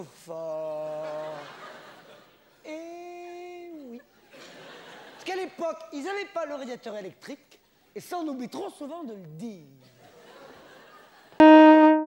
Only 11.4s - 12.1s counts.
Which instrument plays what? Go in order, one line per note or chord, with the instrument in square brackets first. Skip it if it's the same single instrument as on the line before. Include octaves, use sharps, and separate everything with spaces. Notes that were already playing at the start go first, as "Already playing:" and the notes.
Already playing: [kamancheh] D#4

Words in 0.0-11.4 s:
forts. Et oui. Parce qu'à l'époque, ils n'avaient pas le radiateur électrique, et ça, on oublie trop souvent de le dire.